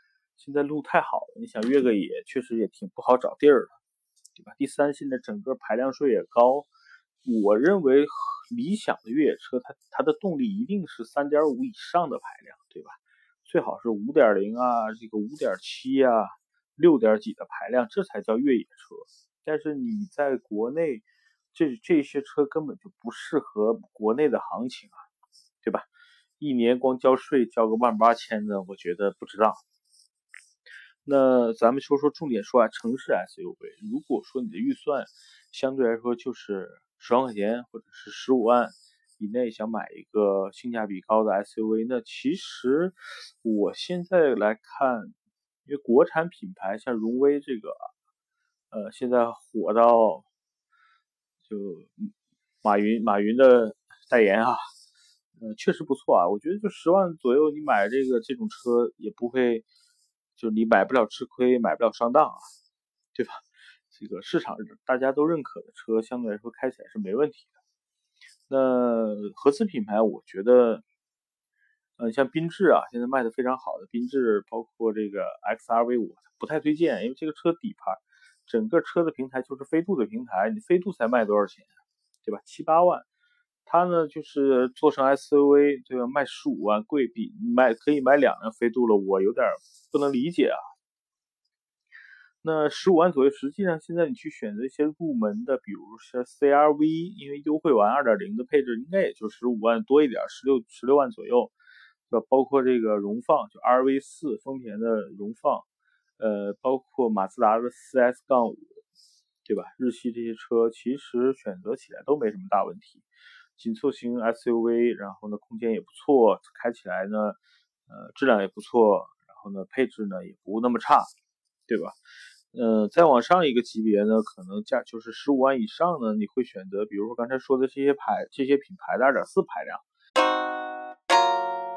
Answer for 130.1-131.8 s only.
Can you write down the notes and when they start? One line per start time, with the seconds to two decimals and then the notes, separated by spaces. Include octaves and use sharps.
130.16 C4 D#4 F#4
131.10 F#3 A#3 F4 A#4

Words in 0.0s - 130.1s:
现在路太好了，你想越个野确实也挺不好找地儿的，对吧？第三，现在整个排量税也高，我认为理想的越野车，它它的动力一定是三点五以上的排量，对吧？最好是五点零啊，这个五点七啊，六点几的排量，这才叫越野车。但是你在国内，这这些车根本就不适合国内的行情啊，对吧？一年光交税交个万八千的，我觉得不值当。那咱们说说重点说啊，城市 SUV，如果说你的预算 相对来说就是十万块钱或者是十五万。以内想买一个性价比高的 SUV，那其实 我现在来看，因为国产品牌像荣威这个，呃，现在火到就马云马云的代言啊，呃，确实不错啊。我觉得就十万左右，你买这个这种车也不会，就你买不了吃亏，买不了上当啊，对吧？这个市场大家都认可的车，相对来说开起来是没问题的。那合资品牌，我觉得，呃，像缤智啊，现在卖的非常好的缤智，包括这个 XRV 五，不太推荐，因为这个车底盘，整个车的平台就是飞度的平台，你飞度才卖多少钱，对吧？七八万，它呢就是做成 SUV，对吧？卖十五万，贵，比买可以买两辆飞度了，我有点不能理解啊。那十五万左右，实际上现在你去选择一些入门的，比如说 CRV，因为优惠完二点零的配置应该也就十五万多一点，十六十六万左右，对吧？包括这个荣放，就 RV 四，丰田的 荣放，呃，包括马自达的 4S 杠五，对吧？日系这些车其实选择起来都没什么大问题，紧凑型 SUV，然后呢空间也不错，开起来呢，呃，质量也不错，然后呢配置呢也不那么差，对吧？呃，再往上一个级别呢，可能价就是十五万以上呢，你会选择，比如说刚才说的这些牌、这些品牌的二点四排量，